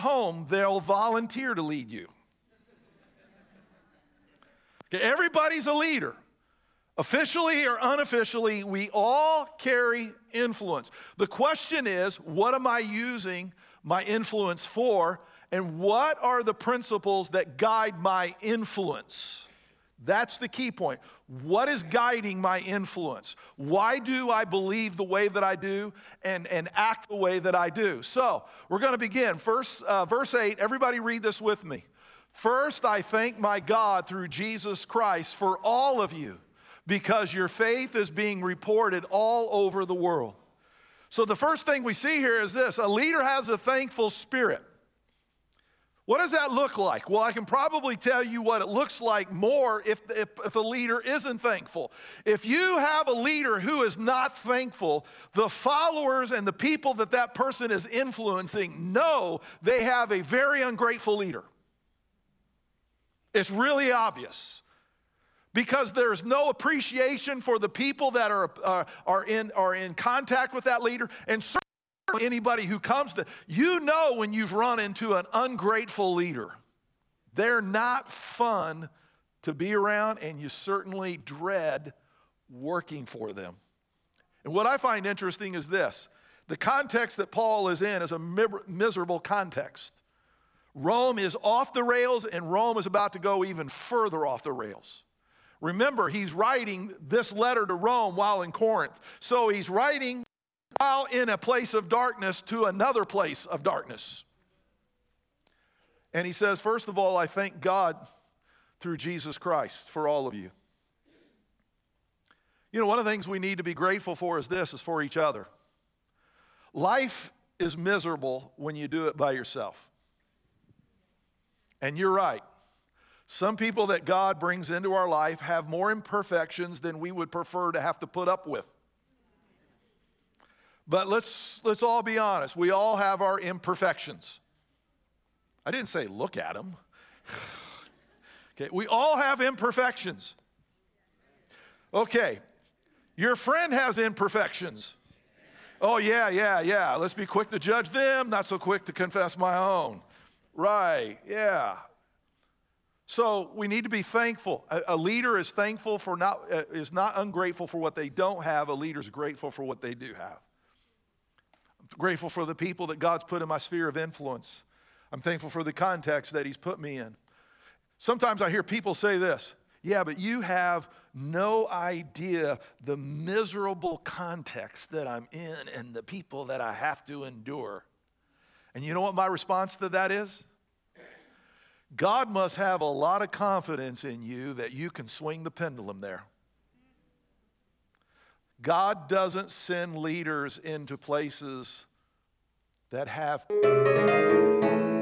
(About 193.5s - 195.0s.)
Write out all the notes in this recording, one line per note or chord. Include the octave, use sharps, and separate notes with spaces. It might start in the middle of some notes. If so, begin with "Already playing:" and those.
Already playing: G#3
C3 D5 E5
C#5 D#5
D#3 G#3
D#5 F5
A2
E3 A3 C#4